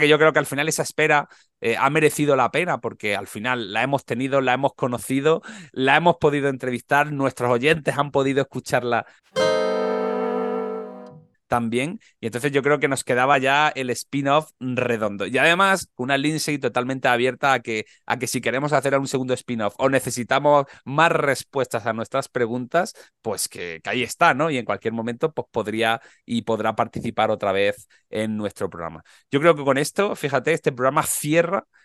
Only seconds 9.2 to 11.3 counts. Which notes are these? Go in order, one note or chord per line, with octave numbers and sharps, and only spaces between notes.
G3 B3 D#4 A4 C5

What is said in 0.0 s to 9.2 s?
que yo creo que al final esa espera eh, ha merecido la pena porque al final la hemos tenido, la hemos conocido, la hemos podido entrevistar, nuestros oyentes han podido escucharla